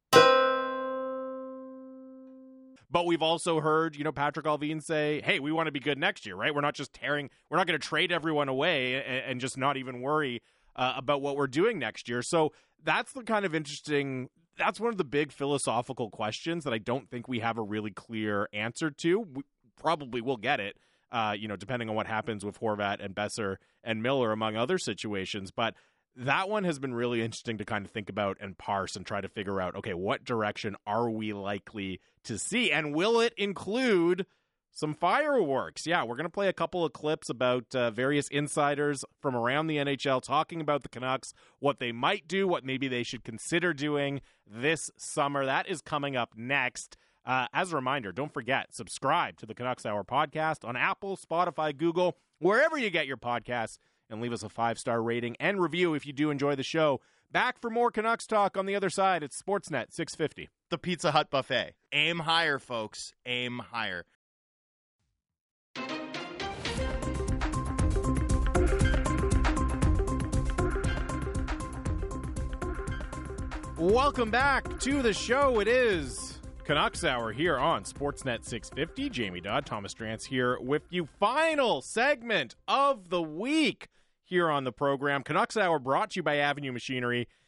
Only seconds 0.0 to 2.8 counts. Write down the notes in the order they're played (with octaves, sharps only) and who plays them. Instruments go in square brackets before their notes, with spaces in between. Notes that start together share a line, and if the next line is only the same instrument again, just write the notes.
[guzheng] C4 [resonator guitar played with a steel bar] B4 D#5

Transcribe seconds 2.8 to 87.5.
But we've also heard, you know, Patrik Allvin say, hey, we want to be good next year, right? We're not just tearing, we're not going to trade everyone away and, and just not even worry uh, about what we're doing next year. So that's the kind of interesting. That's one of the big philosophical questions that I don't think we have a really clear answer to. We probably will get it uh, you know, depending on what happens with Horvat and Boeser and Miller, among other situations. But that one has been really interesting to kind of think about and parse and try to figure out okay, what direction are we likely to see? And will it include some fireworks? Yeah, we're going to play a couple of clips about uh, various insiders from around the NHL talking about the Canucks, what they might do, what maybe they should consider doing this summer. That is coming up next. Uh, as a reminder, don't forget, subscribe to the Canucks Hour podcast on Apple, Spotify, Google, wherever you get your podcasts, and leave us a five star rating and review if you do enjoy the show. Back for more Canucks talk on the other side. It's Sportsnet 650. the Pizza Hut buffet. Aim higher, folks. Aim higher. Welcome back to the show. It is Canucks Hour here on Sportsnet 650. Jamie Dodd, Thomas Drance here with you. Final segment of the week here on the program. Canucks Hour brought to you by Avenue Machinery.